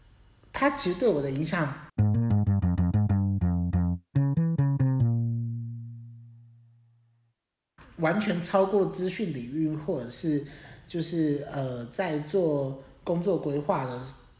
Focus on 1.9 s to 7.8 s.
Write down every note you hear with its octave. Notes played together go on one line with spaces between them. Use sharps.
G#2
A#2
G#2
G2
F2
F2
G#2
G2
F2
F2
C#3
E3
C#3
C3
A#2